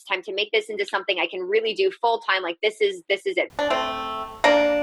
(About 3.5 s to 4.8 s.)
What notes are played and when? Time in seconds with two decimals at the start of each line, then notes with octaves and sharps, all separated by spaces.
3.59 D4
3.70 A3 C4
4.44 A#3 D4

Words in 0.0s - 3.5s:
time to make this into something I can really do full time. Like this is this is it.